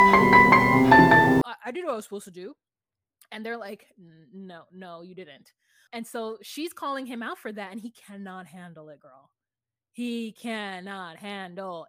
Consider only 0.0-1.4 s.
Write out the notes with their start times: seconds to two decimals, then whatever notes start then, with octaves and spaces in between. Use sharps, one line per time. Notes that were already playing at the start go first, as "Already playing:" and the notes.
Already playing: G3 B5 B6
0.13 C6 C7
0.20 B2
0.33 B5 B6
0.47 B2
0.52 C6 C7
0.72 C3
0.91 A5 A6
0.98 E3
1.11 A5 A6
1.24 C3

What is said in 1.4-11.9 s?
I, I did what I was supposed to do. And they're like, no, no, you didn't. And so she's calling him out for that, and he cannot handle it, girl. He cannot handle